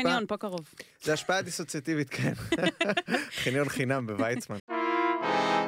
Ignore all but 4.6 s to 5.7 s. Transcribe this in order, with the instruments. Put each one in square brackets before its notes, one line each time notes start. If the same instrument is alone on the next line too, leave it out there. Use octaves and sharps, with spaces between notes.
[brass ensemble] A#3 E4 F4
C3 E3 G#3 D#4 A4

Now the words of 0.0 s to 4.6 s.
חניון, פה קרוב. זה השפעה דיסוציאטיבית כן חניון חינם בוויצמן